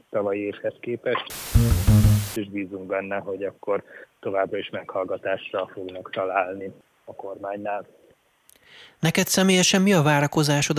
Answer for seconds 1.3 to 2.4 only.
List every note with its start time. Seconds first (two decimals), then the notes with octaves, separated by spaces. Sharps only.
1.55 A#2
1.70 F2
1.87 G#2
2.04 G#2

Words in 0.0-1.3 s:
tavalyi évhez képest,